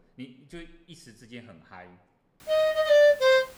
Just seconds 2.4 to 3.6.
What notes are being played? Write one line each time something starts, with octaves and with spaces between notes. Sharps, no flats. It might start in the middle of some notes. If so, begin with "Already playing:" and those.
D#5
D#5
D#5
D5
C5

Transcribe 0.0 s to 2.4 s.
你就一时之间很嗨？